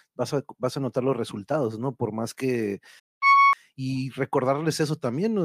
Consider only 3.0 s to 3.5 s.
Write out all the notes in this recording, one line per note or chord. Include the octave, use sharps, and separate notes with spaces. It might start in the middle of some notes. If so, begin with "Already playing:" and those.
C#6